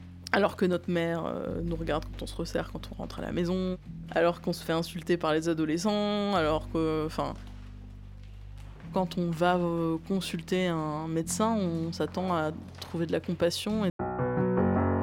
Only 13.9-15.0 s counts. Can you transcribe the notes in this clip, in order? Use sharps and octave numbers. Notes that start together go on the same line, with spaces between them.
B1
B2
F#3
F#1
F#2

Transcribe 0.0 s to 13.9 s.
alors que notre mère euh, nous regarde quand on se resserre quand on rentre à la maison, alors qu'on se fait insulter par les adolescents, alors que, enfin, quand on va euh, consulter un médecin, on s'attend à trouver de la compassion et